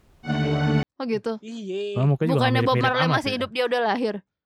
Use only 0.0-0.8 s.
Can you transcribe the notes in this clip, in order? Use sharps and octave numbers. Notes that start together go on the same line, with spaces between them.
D#2 D3 A3 F#5